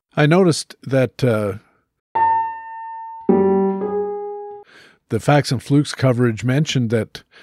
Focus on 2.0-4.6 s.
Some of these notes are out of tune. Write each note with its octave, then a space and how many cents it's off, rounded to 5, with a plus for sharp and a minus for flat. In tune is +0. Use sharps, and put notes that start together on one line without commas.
A5 +40
G3 -20
G#4 -20